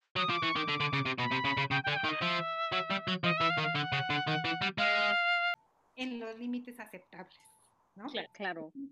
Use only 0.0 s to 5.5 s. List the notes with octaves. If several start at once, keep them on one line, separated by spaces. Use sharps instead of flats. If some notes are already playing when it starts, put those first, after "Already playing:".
F#3 D#6
F3 D6
E3 C#6
D#3 D6
D3
D3
C#3
C3
B2 B5
C3
C#3
C#3
C#3 G5
G5
D3
G#5
G5
D#3
D#5
F3 E5
F#3
G3
F#3
F3 D#5
E3 E5
F5
D#3
F5
D3 F#5
C#3
D3
D#3
E3
G3
G#3 F5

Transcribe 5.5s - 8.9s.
en los límites aceptables. ¿No? Claro.